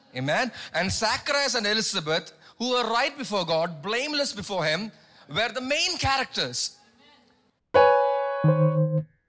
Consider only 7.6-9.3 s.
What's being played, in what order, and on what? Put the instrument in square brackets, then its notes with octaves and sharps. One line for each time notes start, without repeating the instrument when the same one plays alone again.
[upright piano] B4 C#5 G#5
[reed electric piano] D#3 C5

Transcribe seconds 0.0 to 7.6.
Amen. And Zacharias and Elizabeth, who were right before God, blameless before Him, were the main characters.